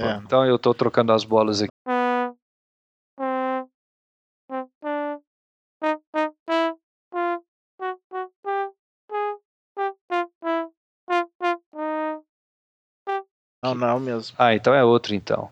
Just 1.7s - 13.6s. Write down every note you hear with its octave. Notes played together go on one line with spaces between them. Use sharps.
B3
C4
C4
D4
D#4
D#4
E4
F4
F#4
F#4
G4
G#4
G4
F4
E4
F4
F4
D#4
G4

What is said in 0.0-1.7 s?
É. Então eu tô trocando as bolas aqui.